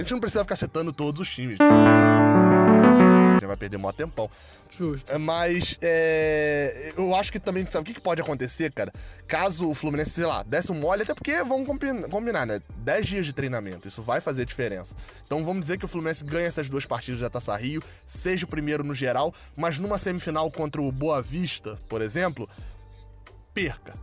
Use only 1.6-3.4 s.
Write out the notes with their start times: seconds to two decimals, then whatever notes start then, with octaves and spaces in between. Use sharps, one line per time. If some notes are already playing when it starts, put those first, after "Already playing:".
Already playing: D4
1.70 A2
1.86 A2
2.02 A2
2.19 D4
2.35 F#3
2.51 F#3
2.68 A3
2.83 B3
3.00 F#3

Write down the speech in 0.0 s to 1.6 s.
gente não precisa ficar setando todos os times,